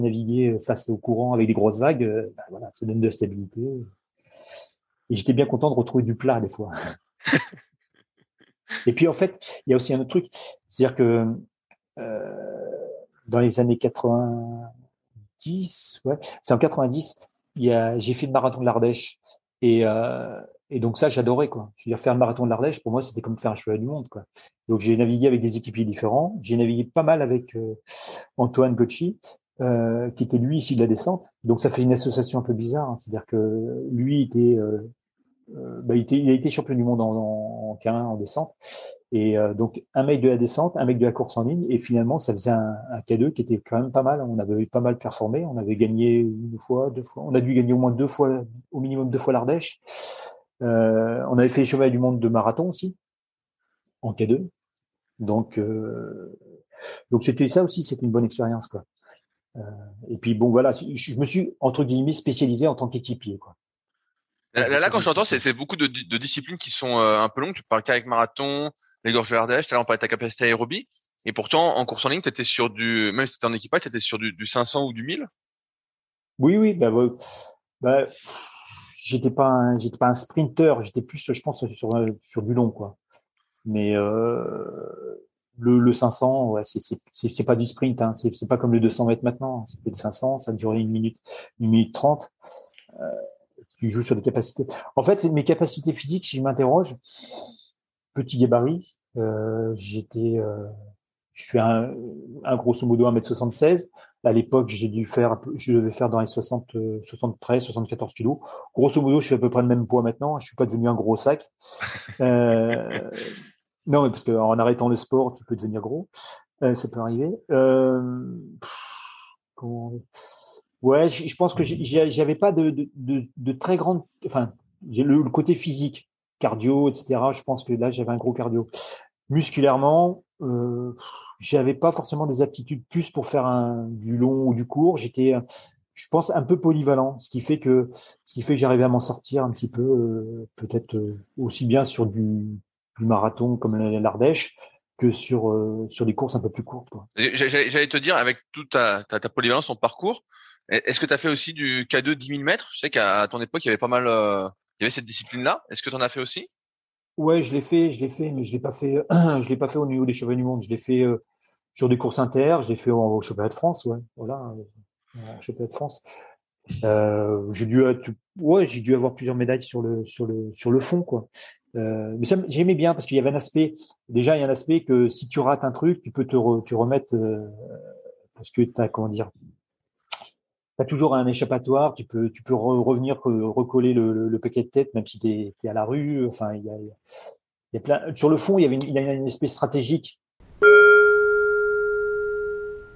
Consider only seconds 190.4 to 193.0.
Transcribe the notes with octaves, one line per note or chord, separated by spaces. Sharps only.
G#4 F6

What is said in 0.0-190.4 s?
naviguer face au courant avec des grosses vagues, euh, bah, voilà, ça donne de la stabilité. Et j'étais bien content de retrouver du plat des fois. et puis en fait, il y a aussi un autre truc, c'est-à-dire que euh, dans les années 90, ouais, c'est en 90 j'ai fait le marathon de l'Ardèche et, euh, et donc ça, j'adorais quoi. Je veux dire, faire le marathon de l'Ardèche, pour moi, c'était comme faire un cheval du monde quoi. Donc j'ai navigué avec des équipiers différents. J'ai navigué pas mal avec euh, Antoine Gocci, euh, qui était lui ici de la descente. Donc ça fait une association un peu bizarre. Hein. C'est-à-dire que lui était, euh bah, il, était, il a été champion du monde en, en, en, en descente. Et euh, donc un mec de la descente, un mec de la course en ligne, et finalement ça faisait un, un K2 qui était quand même pas mal. On avait pas mal performé, on avait gagné une fois, deux fois, on a dû gagner au moins deux fois, au minimum deux fois l'Ardèche. Euh, on avait fait les chevaliers du monde de marathon aussi, en K2. Donc, euh, donc c'était ça aussi, c'était une bonne expérience, quoi. Euh, et puis bon, voilà, je me suis entre guillemets spécialisé en tant qu'équipier, quoi. Là, là, quand j'entends, c'est beaucoup de, de, disciplines qui sont un peu longues. Tu parles qu'avec marathon, les gorges verdèches. Tout à l'heure, on parlait de ta capacité aérobie. Et pourtant, en course en ligne, tu étais sur du, même si tu en équipage, tu étais sur du, du 500 ou du 1000 Oui, oui. Bah, bah, j'étais pas un, j'étais pas un sprinter. J'étais plus, je pense, sur, sur du long, quoi. Mais euh, le, le 500, ouais, c'est, c'est, c'est, pas du sprint. Hein. C'est, c'est pas comme le 200 mètres maintenant. C'était le 500, ça durait une minute, une minute trente. Euh, tu joues sur des capacités. En fait, mes capacités physiques, si je m'interroge, petit gabarit, euh, j'étais euh, je fais un, un grosso modo 1m76. À l'époque, j'ai dû faire, je devais faire dans les 60, 73, 74 kilos. Grosso modo, je suis à peu près le même poids maintenant. Je suis pas devenu un gros sac. Euh, non, mais parce qu'en arrêtant le sport, tu peux devenir gros. Ça peut arriver. Comment... Ouais, je, je, pense que j'avais pas de, de, de, de, très grande, enfin, j'ai le, le, côté physique, cardio, etc. Je pense que là, j'avais un gros cardio. Musculairement, euh, j'avais pas forcément des aptitudes plus pour faire un, du long ou du court. J'étais, je pense, un peu polyvalent, ce qui fait que, ce qui fait que j'arrivais à m'en sortir un petit peu, euh, peut-être euh, aussi bien sur du, du marathon comme l'Ardèche que sur euh, sur des courses un peu plus courtes. J'allais te dire, avec toute ta, ta, ta polyvalence, ton parcours, est-ce que tu as fait aussi du K2 10 000 mètres? Je sais qu'à ton époque, il y avait pas mal, il y avait cette discipline-là. Est-ce que tu en as fait aussi? Ouais, je l'ai fait, je l'ai fait, mais je l'ai pas fait, je l'ai pas fait au niveau des chevaliers du monde. Je l'ai fait euh, sur des courses inter, je l'ai fait au, championnat de France, ouais, voilà, euh, au championnat de France. Euh, j'ai dû, avoir plusieurs médailles sur le, fond, quoi. Euh, mais j'aimais bien parce qu'il y avait un aspect. Déjà, il y a un aspect que si tu rates un truc, tu peux te, remettre euh, parce que tu as comment dire, toujours un échappatoire, tu peux, revenir recoller le, paquet de tête, même si tu es, à la rue. Enfin, il y a, y. Sur le fond, il y avait une, a une aspect stratégique.